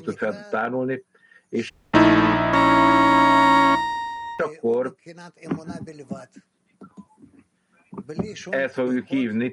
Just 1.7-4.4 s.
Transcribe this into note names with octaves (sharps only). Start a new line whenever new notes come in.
A#1 A3 D#4 E4
C#4 A#5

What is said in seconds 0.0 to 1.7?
tud feltárulni, és